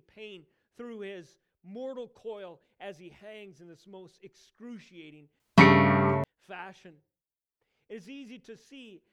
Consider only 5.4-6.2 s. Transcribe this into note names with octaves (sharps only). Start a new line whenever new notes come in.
G2 C#3 A3 G4 C#7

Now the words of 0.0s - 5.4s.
pain through his mortal coil as he hangs in this most excruciating